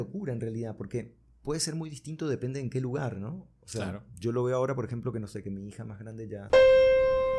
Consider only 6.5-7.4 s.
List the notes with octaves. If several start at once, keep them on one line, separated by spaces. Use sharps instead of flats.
C5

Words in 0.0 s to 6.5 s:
locura en realidad, porque puede ser muy distinto, depende en qué lugar, ¿no? O sea, Claro. yo lo veo ahora, por ejemplo, que no sé, que mi hija más grande ya